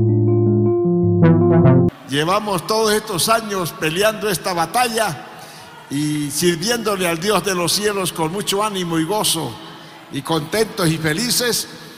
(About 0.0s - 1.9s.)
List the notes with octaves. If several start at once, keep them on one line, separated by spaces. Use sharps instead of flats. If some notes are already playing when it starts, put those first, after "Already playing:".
Already playing: A2 G#3 F4
D4
F4
G#3
F4
F3
G#2
E3 B3
F4
E3
F3
C3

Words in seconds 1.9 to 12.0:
llevamos todos estos años peleando esta batalla y sirviéndole al Dios de los cielos con mucho ánimo y gozo y contentos y felices,